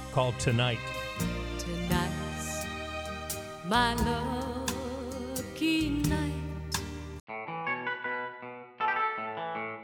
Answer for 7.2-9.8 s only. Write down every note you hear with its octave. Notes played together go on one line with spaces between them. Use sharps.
A2
E3
B2 C#5
B4
B2 B4
B2
B2 A4
G4
A4
A2
E3
A2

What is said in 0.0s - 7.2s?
called Tonight. Tonight's my lucky night.